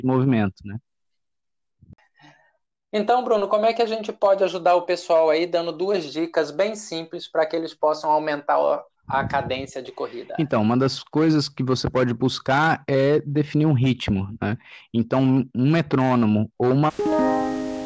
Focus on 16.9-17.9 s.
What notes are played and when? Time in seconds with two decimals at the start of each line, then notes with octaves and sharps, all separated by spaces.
16.99 G#4
17.06 D#4
17.12 D#5
17.19 C4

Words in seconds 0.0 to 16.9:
movimento, né? Então, Bruno, como é que a gente pode ajudar o pessoal aí dando duas dicas bem simples para que eles possam aumentar a cadência de corrida? Então, uma das coisas que você pode buscar é definir um ritmo. Né? Então, um metrônomo ou uma